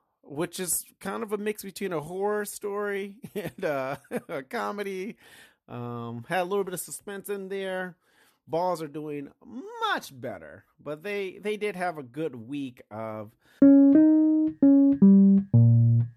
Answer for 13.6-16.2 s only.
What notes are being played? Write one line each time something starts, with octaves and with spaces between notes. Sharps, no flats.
C#4
D#4
C#4
G3
A#2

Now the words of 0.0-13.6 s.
which is kind of a mix between a horror story and uh, a comedy. Um, had a little bit of suspense in there. Balls are doing much better, but they they did have a good week of